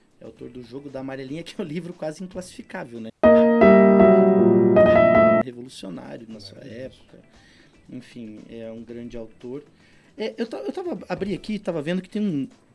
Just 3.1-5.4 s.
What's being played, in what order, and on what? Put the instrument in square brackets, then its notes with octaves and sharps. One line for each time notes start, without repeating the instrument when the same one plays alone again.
[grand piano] A#3 [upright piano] D#5
[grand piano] G3 [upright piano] E5
[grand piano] F#3 [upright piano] E5
[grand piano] A#2
[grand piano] F3 [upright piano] D#5
[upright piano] D#5
E5
[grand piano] A3 [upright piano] E5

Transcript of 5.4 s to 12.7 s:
Revolucionário na sua época. Enfim, é um grande autor. É, eu, eu tava abri aqui e tava vendo que tem um